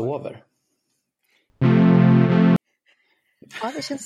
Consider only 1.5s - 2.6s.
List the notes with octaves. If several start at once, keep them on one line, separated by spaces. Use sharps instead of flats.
C3 F3 A3
C3 F3 A3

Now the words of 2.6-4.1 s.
Ja, det, känns...